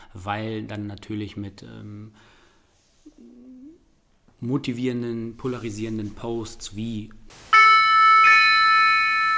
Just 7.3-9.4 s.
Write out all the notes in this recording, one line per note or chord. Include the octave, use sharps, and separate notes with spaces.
E6 A6 C#7
A6 C#7 D#7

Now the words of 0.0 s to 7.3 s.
weil dann natürlich mit ähm, motivierenden, polarisierenden Posts wie